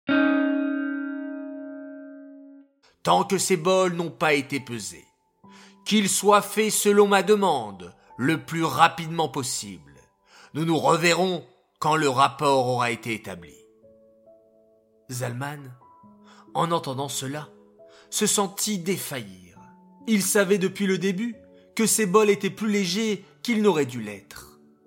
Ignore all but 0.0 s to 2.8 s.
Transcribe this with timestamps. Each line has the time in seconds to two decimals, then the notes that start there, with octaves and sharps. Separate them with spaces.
0.09 C#4 D#4